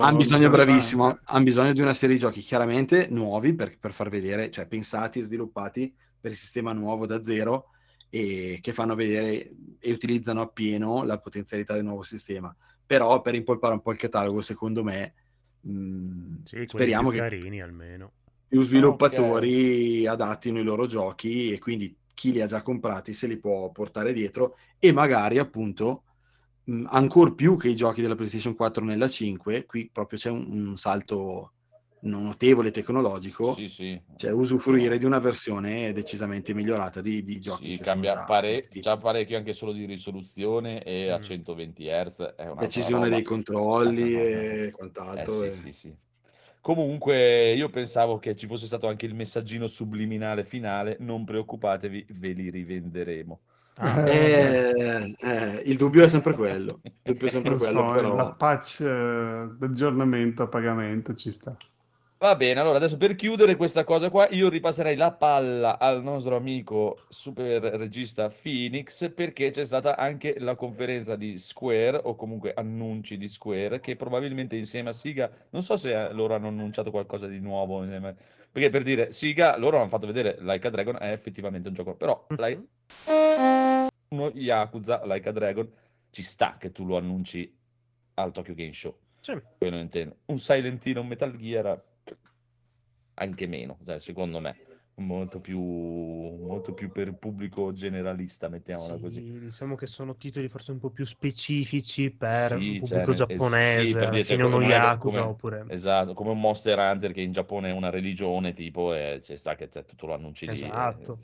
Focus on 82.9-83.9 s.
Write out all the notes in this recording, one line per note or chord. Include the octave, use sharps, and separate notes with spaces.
D#4
C4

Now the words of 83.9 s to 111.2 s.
uno Yakuza Like a Dragon ci sta che tu lo annunci al Tokyo Game Show. Sì. Un Silentino, un Metal Gear, anche meno, cioè, secondo me, molto più, molto più per pubblico generalista, mettiamola Sì, così. diciamo che sono titoli forse un po' più specifici per Sì, il cioè, pubblico eh, giapponese, sì, per dire, cioè, uno Yakuza come- oppure... Esatto, come un Monster Hunter che in Giappone è una religione, tipo, e ci sta che cioè, tu lo annunci lì Esatto.